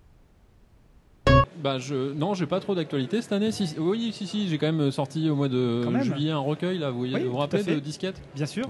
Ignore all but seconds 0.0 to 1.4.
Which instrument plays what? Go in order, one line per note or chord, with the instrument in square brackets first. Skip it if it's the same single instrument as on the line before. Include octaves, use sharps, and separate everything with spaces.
[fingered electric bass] D1 C3 [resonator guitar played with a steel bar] C#5